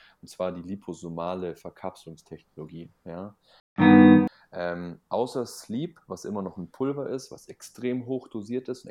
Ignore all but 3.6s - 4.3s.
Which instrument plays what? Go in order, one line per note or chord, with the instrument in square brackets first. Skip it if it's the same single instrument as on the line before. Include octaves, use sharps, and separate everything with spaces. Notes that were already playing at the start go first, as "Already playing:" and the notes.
[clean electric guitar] G2 D#3 B3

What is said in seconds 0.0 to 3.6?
und zwar die liposomale Verkapselungstechnologie. Ja?